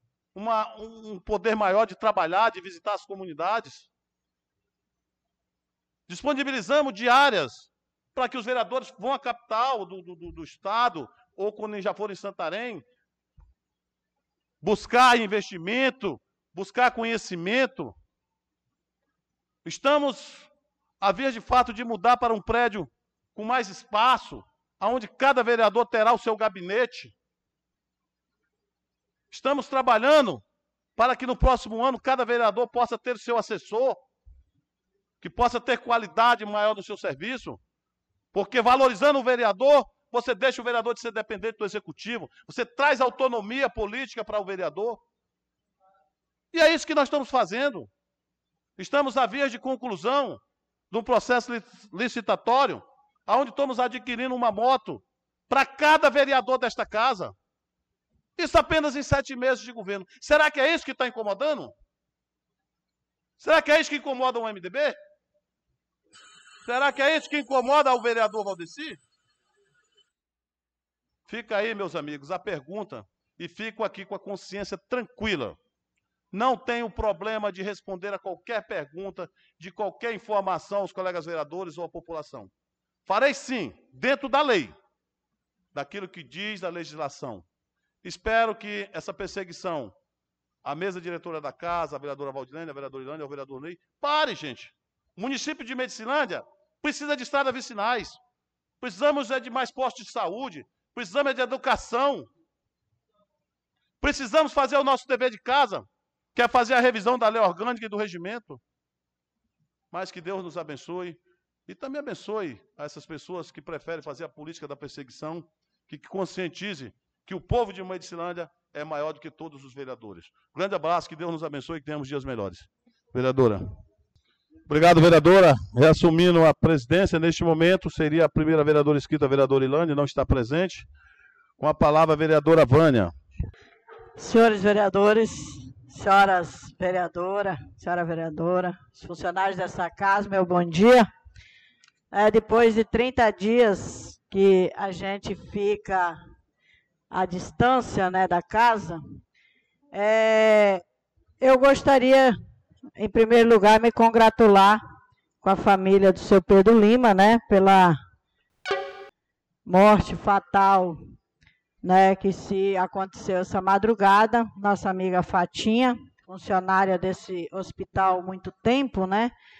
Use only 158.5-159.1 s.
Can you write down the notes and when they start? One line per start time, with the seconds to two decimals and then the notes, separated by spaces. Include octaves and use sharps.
158.65 F#5
158.68 C#5
158.71 G4